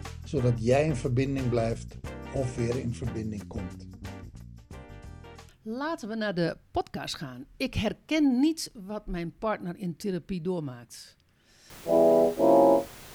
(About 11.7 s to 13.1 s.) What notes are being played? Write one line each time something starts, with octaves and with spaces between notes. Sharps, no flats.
E3 G3 B3 E4 G#4
C3 F3 A#3 C#4 E4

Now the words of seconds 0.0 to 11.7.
zodat jij in verbinding blijft of weer in verbinding komt. Laten we naar de podcast gaan. Ik herken niet wat mijn partner in therapie doormaakt.